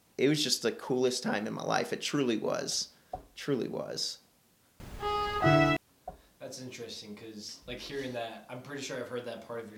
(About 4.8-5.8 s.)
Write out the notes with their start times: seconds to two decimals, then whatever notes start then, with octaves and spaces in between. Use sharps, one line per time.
5.01 G#4
5.42 D3 E4 E5 F#5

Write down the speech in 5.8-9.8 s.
That's interesting because like hearing that, I'm pretty sure I've heard that part of your